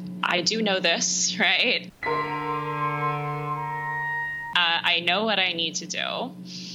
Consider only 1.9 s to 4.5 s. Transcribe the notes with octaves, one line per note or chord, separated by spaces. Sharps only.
D3 A#4 C6 B6
A#5